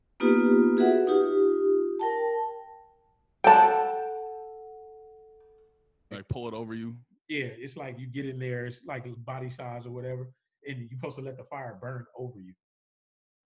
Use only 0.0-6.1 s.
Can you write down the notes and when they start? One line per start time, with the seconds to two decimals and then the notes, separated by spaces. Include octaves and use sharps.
0.20 A#3 B3 D#4 F4 G4 B4
0.77 F#4 G#4 B4 E5 F#5
1.07 D#4 F4 G4
1.99 A#4 G5 A5
3.44 A4 F#5 G5 A5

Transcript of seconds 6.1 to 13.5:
like pull it over you. Yeah, it's like you get in there. It's like body size or whatever, and you're supposed to let the fire burn over you.